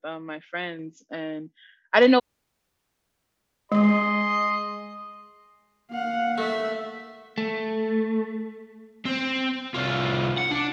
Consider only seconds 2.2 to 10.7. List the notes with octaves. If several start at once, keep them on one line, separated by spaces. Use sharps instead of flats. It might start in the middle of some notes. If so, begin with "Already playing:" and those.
G#3 G#4 D#5 C6
A#3 F5 F#5
A3 E5
A3
C4
C2 F4
F#5
D4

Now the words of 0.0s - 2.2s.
um my friends, and I didn't know